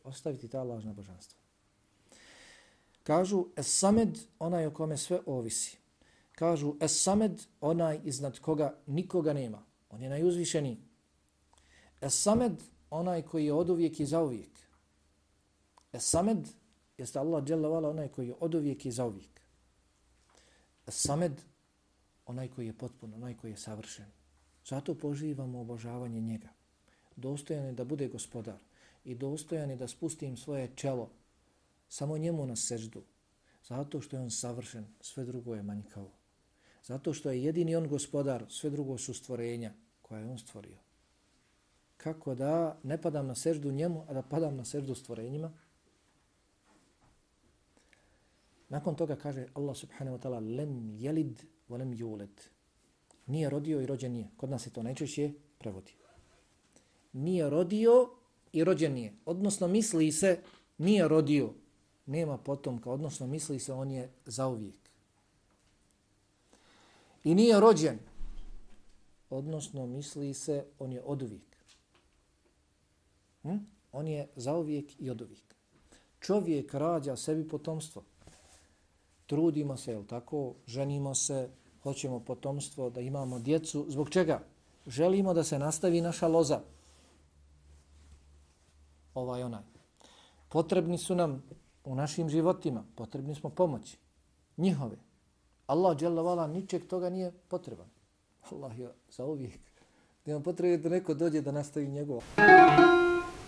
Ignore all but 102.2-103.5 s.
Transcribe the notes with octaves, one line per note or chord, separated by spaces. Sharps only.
G#3
F#4
F4
D3
F4